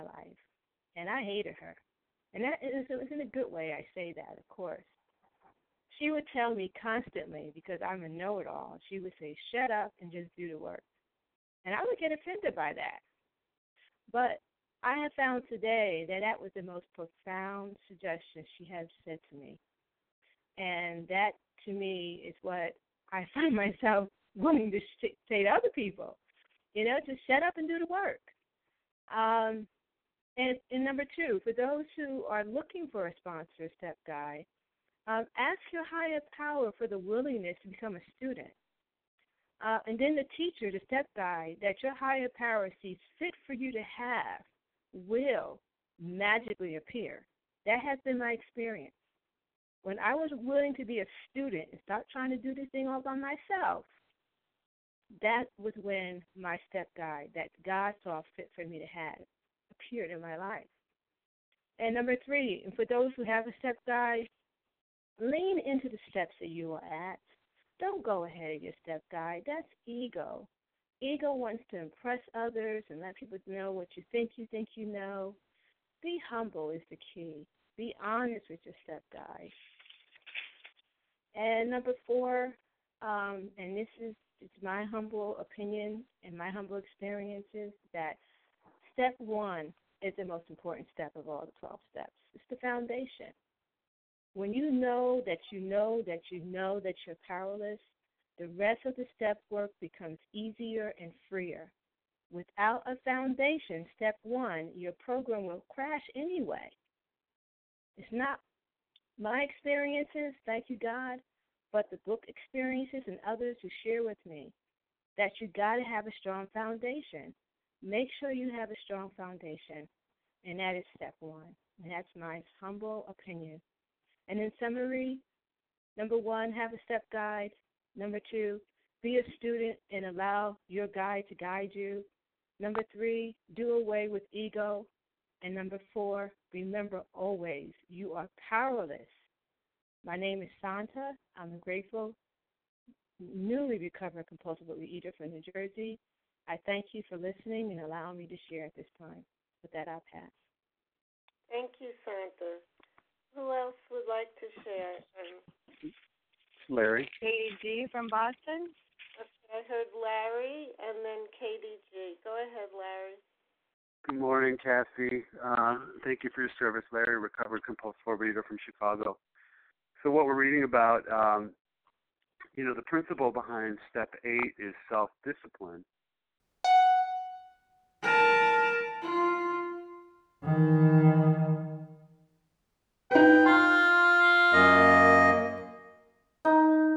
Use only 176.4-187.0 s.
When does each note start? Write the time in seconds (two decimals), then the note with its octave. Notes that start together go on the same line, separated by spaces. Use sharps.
176.64 F#5
178.03 A#4 A5
179.02 F4
180.44 D#3 E3
183.11 D#4 B4 G5
183.46 F4 C6
184.53 F#2 A#3 D#5
186.45 D#4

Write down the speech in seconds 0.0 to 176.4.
life, and I hated her. And that is, in a good way I say that, of course. She would tell me constantly, because I'm a know it all, she would say, shut up and just do the work. And I would get offended by that. But I have found today that that was the most profound suggestion she has said to me. And that, to me, is what I find myself wanting to sh- say to other people. You know, just shut up and do the work. Um, and, and number two, for those who are looking for a sponsor step guide, Um, ask your higher power for the willingness to become a student. Uh, and then the teacher, the step guide that your higher power sees fit for you to have will magically appear. That has been my experience. When I was willing to be a student and stop trying to do this thing all by myself, that was when my step guide, that God saw fit for me to have, appeared in my life. And number three, and for those who have a step guide, lean into the steps that you are at. Don't go ahead of your step guide. That's ego. Ego wants to impress others and let people know what you think you think you know. Be humble is the key. Be honest with your step guide. And number four, um, and this is it's my humble opinion and my humble experiences that step one is the most important step of all the 12 steps. It's the foundation. When you know that you know that you know that you're powerless, the rest of the step work becomes easier and freer. Without a foundation, step one, your program will crash anyway. It's not my experiences, thank you, God, but the book experiences and others who share with me that you got to have a strong foundation. Make sure you have a strong foundation, and that is step one. And that's my humble opinion. And in summary, number one, have a step guide. Number two, be a student and allow your guide to guide you. Number three, do away with ego. And number four, remember always you are powerless. My name is Santa. I'm a grateful, newly recovered compulsive eater from New Jersey. I thank you for listening and allowing me to share at this time. With that, I'll pass. Thank you, Santa. Who else would like to share? Um, Larry. Katie G. from Boston. Okay, I heard Larry and then Katie G. Go ahead, Larry. Good morning, Kathy. Uh, thank you for your service, Larry, recovered compulsive reader from Chicago. So, what we're reading about, um, you know, the principle behind step eight is self discipline.